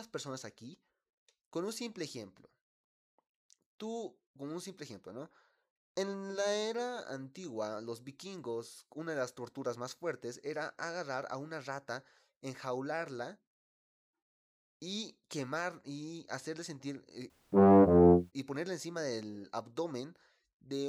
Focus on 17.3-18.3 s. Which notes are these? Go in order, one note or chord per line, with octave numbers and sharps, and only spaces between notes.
G2
F2